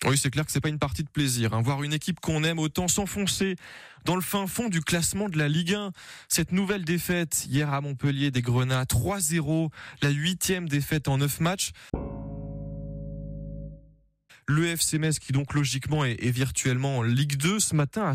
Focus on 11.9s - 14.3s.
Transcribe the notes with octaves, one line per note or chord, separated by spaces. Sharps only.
G#1 C#3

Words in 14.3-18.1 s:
Le FC Metz qui donc logiquement est, est virtuellement en Ligue 2 ce matin à